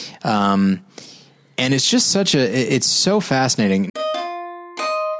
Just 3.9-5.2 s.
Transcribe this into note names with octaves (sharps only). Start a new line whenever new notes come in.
D#5
F4
D#5 C6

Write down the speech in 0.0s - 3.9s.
Um, and it's just such a it's so fascinating.